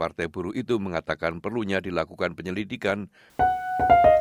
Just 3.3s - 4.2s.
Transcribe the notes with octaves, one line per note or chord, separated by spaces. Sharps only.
F#5
F#5
F5
D#5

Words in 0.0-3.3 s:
partai buruh itu mengatakan perlunya dilakukan penyelidikan